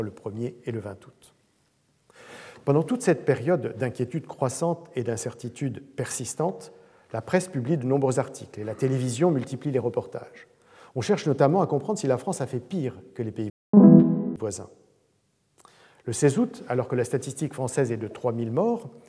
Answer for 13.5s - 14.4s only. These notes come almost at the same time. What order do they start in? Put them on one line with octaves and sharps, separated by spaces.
G#3 G3 B3 E4 E3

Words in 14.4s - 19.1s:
voisins. Le 16 août, alors que la statistique française est de 3000 morts,